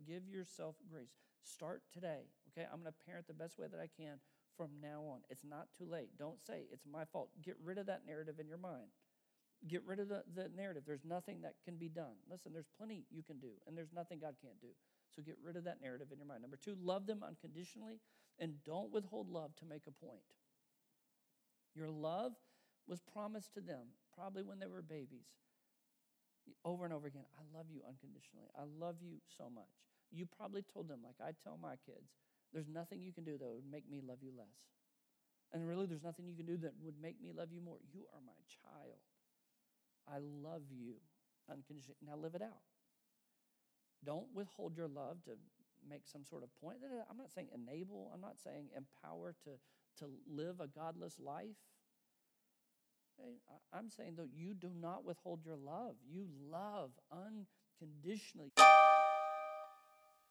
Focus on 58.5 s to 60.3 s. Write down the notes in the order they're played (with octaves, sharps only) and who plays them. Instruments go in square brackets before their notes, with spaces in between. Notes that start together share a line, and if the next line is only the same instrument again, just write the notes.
[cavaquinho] D5 D#5 G5 D6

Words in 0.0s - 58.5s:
Give yourself grace. Start today, okay? I'm going to parent the best way that I can from now on. It's not too late. Don't say it's my fault. Get rid of that narrative in your mind. Get rid of the, the narrative. There's nothing that can be done. Listen, there's plenty you can do, and there's nothing God can't do. So get rid of that narrative in your mind. Number two, love them unconditionally and don't withhold love to make a point. Your love was promised to them probably when they were babies, over and over again, I love you unconditionally. I love you so much. You probably told them, like I tell my kids, there's nothing you can do that would make me love you less. And really, there's nothing you can do that would make me love you more. You are my child. I love you unconditionally. Now live it out. Don't withhold your love to make some sort of point. I'm not saying enable, I'm not saying empower to, to live a godless life. I'm saying, though, you do not withhold your love. You love unconditionally.